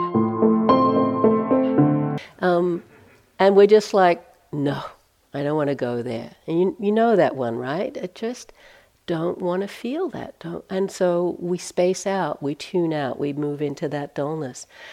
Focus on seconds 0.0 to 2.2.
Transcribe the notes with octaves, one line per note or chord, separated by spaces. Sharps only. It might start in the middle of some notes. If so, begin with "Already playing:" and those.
Already playing: F3 C6
A2
A3
C4 C6
C4
A3
C4
D3